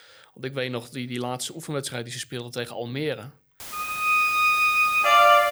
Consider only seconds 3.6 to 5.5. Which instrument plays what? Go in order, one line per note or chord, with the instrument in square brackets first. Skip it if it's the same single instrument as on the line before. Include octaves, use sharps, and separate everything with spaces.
[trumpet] D#6
[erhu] D5 [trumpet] F5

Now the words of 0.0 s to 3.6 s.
Want ik weet nog die, die laatste oefenwedstrijd die ze speelden tegen Almere.